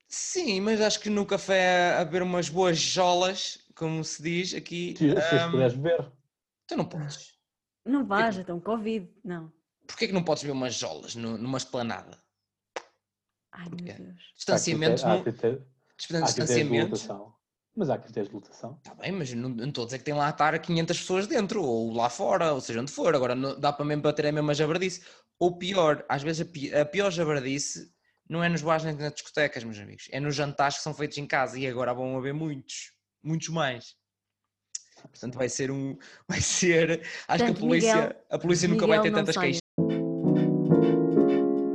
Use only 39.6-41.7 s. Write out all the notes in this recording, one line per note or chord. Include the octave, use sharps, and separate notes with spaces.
E3 A3 C4
D#3 F#3 B3 D4
E3 A3 C#4 F4 A#4
G#3 C#4 F4